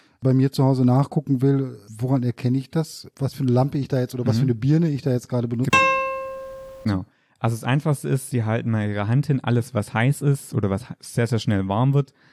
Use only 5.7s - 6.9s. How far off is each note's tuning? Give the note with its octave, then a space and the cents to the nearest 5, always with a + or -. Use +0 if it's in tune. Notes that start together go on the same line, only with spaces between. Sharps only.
C5 +30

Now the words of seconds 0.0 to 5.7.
bei mir zu Hause nachgucken will, woran erkenne ich das? Was für eine Lampe ich da jetzt oder mhm. was für eine Birne ich da jetzt gerade benutze?